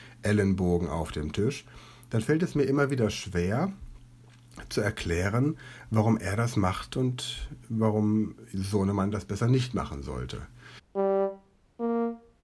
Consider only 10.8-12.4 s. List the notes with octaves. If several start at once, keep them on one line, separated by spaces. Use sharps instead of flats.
G3
A#3